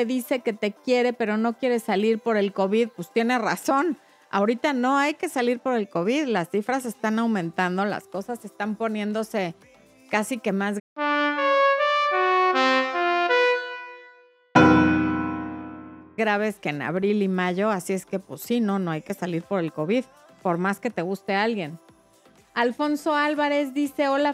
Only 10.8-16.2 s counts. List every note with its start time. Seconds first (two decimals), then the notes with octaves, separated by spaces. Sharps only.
10.98 D4
11.38 C#5
11.79 D5
12.13 F#4
12.54 C4
12.94 F4
13.29 B4
14.55 F2 B2 D#3 G3 B4 F6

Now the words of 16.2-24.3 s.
graves que en abril y mayo, así es que pues sí, no, no hay que salir por el COVID, por más que te guste alguien. Alfonso Álvarez dice, hola